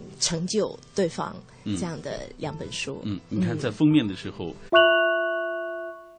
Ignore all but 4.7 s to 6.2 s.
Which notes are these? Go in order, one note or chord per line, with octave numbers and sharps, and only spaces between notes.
F4 E5 C#6 F#6 F7 F#7